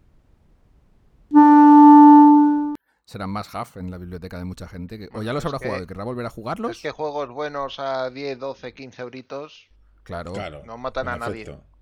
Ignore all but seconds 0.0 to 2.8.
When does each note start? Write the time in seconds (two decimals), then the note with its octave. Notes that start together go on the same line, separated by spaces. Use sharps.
1.33 D4